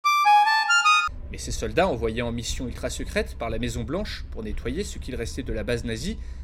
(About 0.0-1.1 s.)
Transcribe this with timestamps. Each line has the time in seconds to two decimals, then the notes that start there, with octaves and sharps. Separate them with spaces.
0.05 D6
0.26 G#5
0.46 A5
0.69 F6
0.85 D#6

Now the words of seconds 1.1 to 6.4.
mais ses soldats, envoyés en mission ultra secrète par la Maison Blanche pour nettoyer ce qu'il restait de la base nazie,